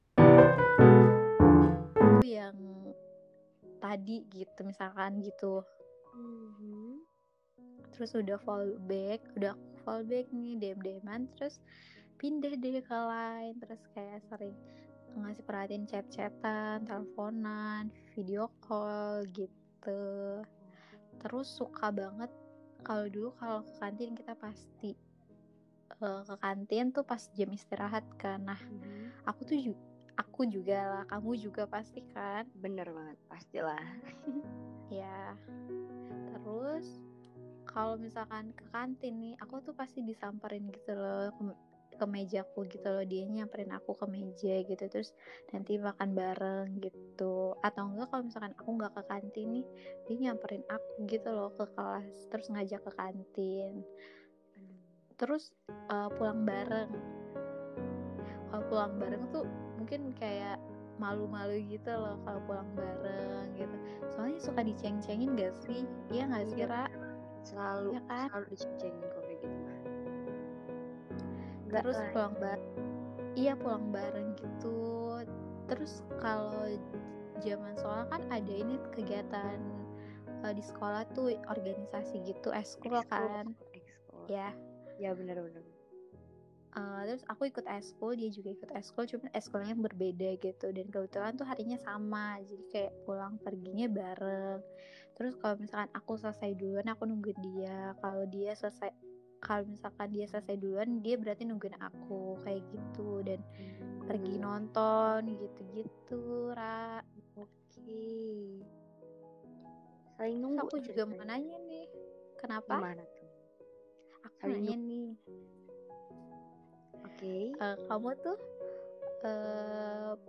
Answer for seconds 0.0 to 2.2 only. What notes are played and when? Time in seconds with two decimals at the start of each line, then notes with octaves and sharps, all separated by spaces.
0.18 C3 E3 B3 D5
0.33 D5
0.38 C5
0.58 B4
0.78 B2 G#3 B3 A4
1.40 E2 D3 F3
1.96 A4
2.00 A2 G#3 B3 G#4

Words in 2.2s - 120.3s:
yang tadi gitu misalkan gitu. Mm -hmm. terus udah fallback udah fallback nih DM DMan terus pindah deh ke lain. Terus kayak sering ngasih perhatian chat-chatan, teleponan, video call gitu. Terus suka banget kalau dulu kalau ke kantin kita pasti uh, ke kantin tuh pas jam istirahat kan. Nah mm-hmm. aku tuh juga aku juga lah kamu juga pasti kan? Bener banget pastilah. Ya terus kalau misalkan ke kantin nih aku tuh pasti disamperin gitu loh ke, ke mejaku gitu loh. Dia nyamperin aku ke meja gitu terus nanti makan bareng gitu. Atau enggak kalau misalkan aku nggak ke kantin nih dia nyamperin aku gitu loh ke kelas terus ngajak ke kantin. Terus uh, pulang bareng. Kalau pulang bareng tuh mungkin kayak malu-malu gitu loh kalau pulang bareng gitu. Soalnya suka diceng-cengin gak sih? Iya gak sih. Ra? Selalu ya kan? selalu diceng-cengin kok kayak gitu mah. Terus lah. pulang bareng iya pulang bareng gitu. Terus kalau zaman soal kan ada ini kegiatan uh, di sekolah tuh organisasi gitu eskul kan? ya ya benar-benar uh, terus aku ikut eskul dia juga ikut eskul cuma eskulnya berbeda gitu. Dan kebetulan tuh harinya sama jadi kayak pulang perginya bareng. Terus kalau misalkan aku selesai duluan aku nungguin dia. Kalau dia selesai kalau misalkan dia selesai duluan dia berarti nungguin aku kayak gitu. Dan hmm. pergi nonton gitu-gitu ra. Oke. Okay. saling nunggu aku juga mau nanya nih kenapa? Gimana tuh? aku saling nanya nih okay. uh, eh, kamu tuh uh,